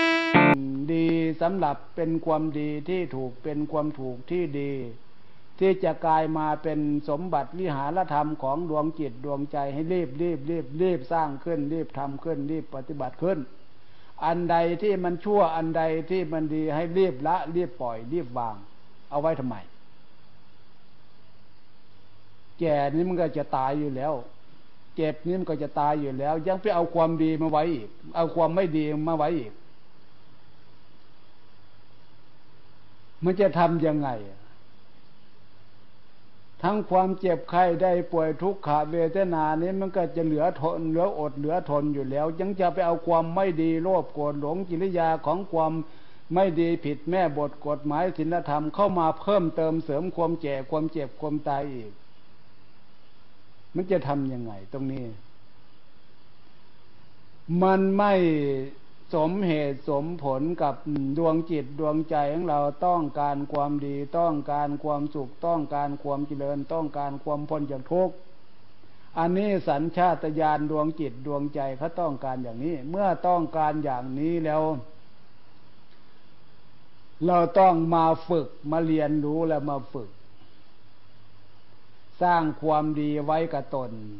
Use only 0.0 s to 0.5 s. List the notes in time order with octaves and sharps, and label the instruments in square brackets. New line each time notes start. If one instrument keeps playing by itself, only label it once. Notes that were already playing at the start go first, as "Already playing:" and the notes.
Already playing: [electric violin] E4
[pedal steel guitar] D3 F3 A3 D4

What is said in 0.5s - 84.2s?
ดีสำหรับเป็นความดีที่ถูกเป็นความถูกที่ดีที่จะกลายมาเป็นสมบัติวิหารธรรมของดวงจิตดวงใจให้รีบรีบรีบรีบสร้างขึ้นรีบทำขึ้นรีบปฏิบัติขึ้นอันใดที่มันชั่วอันใดที่มันดีให้รีบละรีบปล่อยรีบวางเอาไว้ทำไมแก่นี่มันก็จะตายอยู่แล้วเจ็บนี่มันก็จะตายอยู่แล้ว ยังไปเอาความดีมาไว้อีก เอาความไม่ดีมาไว้อีกมันจะทำยังไงทั้งความเจ็บไข้ได้ป่วยทุกขเวทนานี้มันก็จะเหลือทนเหลืออดเหลือทนอยู่แล้ว ยังจะไปเอาความไม่ดีโลภโกรธหลงจิริยาของความไม่ดีผิดแม่บทกฎหมายศีลธรรมเข้ามาเพิ่มเติมเสริมความแก่ความเจ็บความตายอีกมันจะทำยังไงตรงนี้มันไม่สมเหตุสมผลกับดวงจิตดวงใจของเราต้องการความดีต้องการความสุขต้องการความเจริญต้องการความพ้นจากทุกข์อันนี้สัญชาตญาณดวงจิตดวงใจเขาต้องการอย่างนี้ เมื่อต้องการอย่างนี้แล้วเราต้องมาฝึกมาเรียนรู้แล้วมาฝึกสร้างความดีไว้กับตน